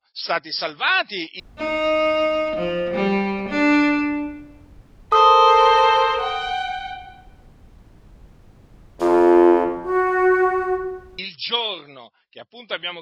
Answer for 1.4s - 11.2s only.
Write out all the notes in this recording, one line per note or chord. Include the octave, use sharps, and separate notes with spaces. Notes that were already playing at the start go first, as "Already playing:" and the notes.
D#4
F3
G3
D4
A4 A#4 C5 D#6
F#5 G5
F2 F4
F#4